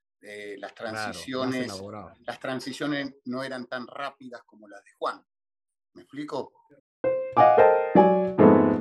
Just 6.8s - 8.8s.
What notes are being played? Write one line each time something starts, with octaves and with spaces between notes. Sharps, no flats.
C5
D#5 F5 F#5 G#5 D6
A4 A#4 C5 D#5 G5 A5
F#3 D5 G#5
F2 G#2 G#3 A3 B3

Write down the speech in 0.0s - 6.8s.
eh, las transiciones, las transiciones no eran tan rápidas como las de Juan. ¿Me explico?